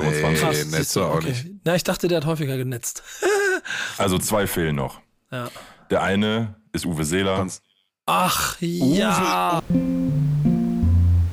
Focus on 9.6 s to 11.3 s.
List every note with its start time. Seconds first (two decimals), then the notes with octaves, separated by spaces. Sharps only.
9.70 F3 C4
10.08 D3
10.45 F3 A#3
10.83 F2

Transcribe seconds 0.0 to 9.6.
25. Krass, Netzer du, auch okay. nicht. Na, ich dachte, der hat häufiger genetzt. Also zwei fehlen noch. Ja. Der eine ist Uwe Seeler Kannst- Ach, Uwe, ja.